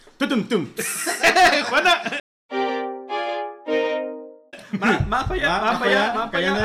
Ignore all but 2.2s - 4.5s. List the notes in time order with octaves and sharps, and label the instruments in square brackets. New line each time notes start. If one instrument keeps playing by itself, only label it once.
[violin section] C4 G4 A#4 D5
F4 G#4 D5 G#5
C4 D#4 A#4 D#5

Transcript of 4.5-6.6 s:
más, más para allá, más, para allá, más para allá.